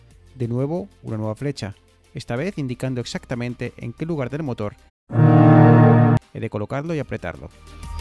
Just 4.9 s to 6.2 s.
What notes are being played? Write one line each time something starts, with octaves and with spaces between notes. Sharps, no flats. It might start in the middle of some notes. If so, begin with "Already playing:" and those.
A#2 D3 D#3